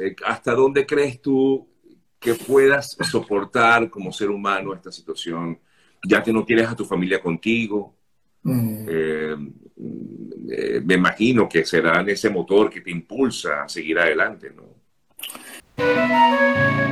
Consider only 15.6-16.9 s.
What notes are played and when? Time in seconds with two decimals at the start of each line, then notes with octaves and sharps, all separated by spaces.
15.79 D4 B4 C5
15.96 B3 E5
16.13 A#5
16.31 C#5
16.56 A2 C#3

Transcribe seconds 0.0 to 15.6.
Eh, ¿Hasta dónde crees tú que puedas soportar como ser humano esta situación? Ya que no tienes a tu familia contigo. Mm. Eh, me imagino que será ese motor que te impulsa a seguir adelante, ¿no?